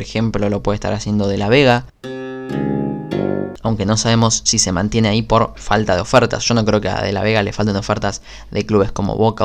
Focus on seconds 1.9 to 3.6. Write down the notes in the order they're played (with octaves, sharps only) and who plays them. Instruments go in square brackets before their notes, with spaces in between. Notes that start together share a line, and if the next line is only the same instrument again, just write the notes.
[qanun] C3
[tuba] C#2 [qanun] D#3 G#4
[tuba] G1 [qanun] F#3 F4 C#6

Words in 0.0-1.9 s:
ejemplo lo puede estar haciendo De La Vega,